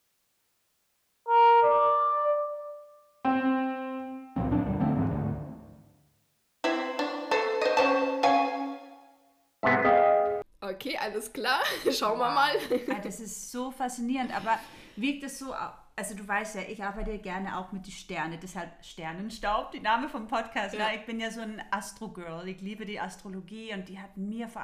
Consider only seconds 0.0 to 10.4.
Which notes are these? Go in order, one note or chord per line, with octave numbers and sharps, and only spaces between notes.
A#4
D5
C4
C#2 A#2 F3 C4
D1 A#1 F#2 D4
D2 G3
D3 F3 A3 C4
E1 G#2 E3 G#3
G#1 D2
C4 E4
D4
A4 C5
C5 D#5
C#4 C5 A5
C#4 F5 G#5
G#2 C3 B3 E5
G#4 D#5 F5 G5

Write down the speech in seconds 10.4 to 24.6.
okay, alles klar, schauen wir mal. Ja, das ist so faszinierend, aber wiegt es so also du weißt ja, ich arbeite gerne auch mit den Sternen, deshalb Sternenstaub, die Name vom Podcast. Ja. ja. Ich bin ja so ein Astro-Girl, ich liebe die Astrologie und die hat mir vor